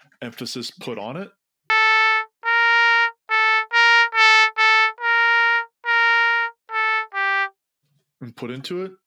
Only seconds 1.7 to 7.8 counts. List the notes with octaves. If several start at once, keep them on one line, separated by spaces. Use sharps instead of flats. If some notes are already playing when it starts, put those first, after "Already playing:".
Already playing: A4
A#4
A4
A#4
A4
A4
A#4
A#4
A4
G4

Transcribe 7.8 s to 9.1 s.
and put into it.